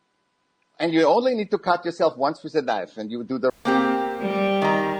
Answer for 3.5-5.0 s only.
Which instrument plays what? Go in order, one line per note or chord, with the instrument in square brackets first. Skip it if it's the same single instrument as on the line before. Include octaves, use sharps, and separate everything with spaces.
[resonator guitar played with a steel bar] A#3 C4 G4
[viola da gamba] G3
[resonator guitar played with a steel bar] D#3 A#5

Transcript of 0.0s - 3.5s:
And you only need to cut yourself once with a knife and you do the